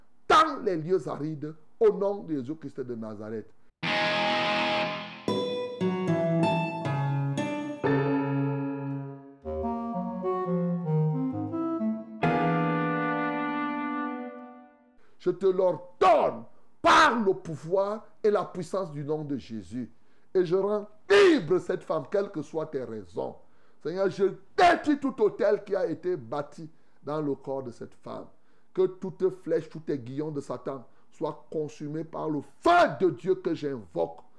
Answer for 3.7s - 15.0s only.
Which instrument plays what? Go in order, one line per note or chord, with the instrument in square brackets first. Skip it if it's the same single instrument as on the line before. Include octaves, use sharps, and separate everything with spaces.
[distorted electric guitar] E2 G#3
[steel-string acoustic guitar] B4
F#3
E3
A5
C#3
D4
[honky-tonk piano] C#3 A4 A6
[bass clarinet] D#2
A#3
F#3
F#4
F3
D#3
C4
G#2
E4
A3
[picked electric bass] E3 [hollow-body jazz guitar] A#3 B3 G#4 [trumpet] D4 [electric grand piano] F5